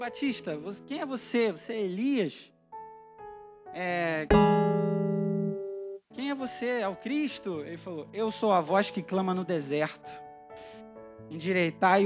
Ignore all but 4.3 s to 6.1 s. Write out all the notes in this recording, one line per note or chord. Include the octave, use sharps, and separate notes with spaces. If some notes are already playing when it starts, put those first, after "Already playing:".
E3 G3 G#3 G#4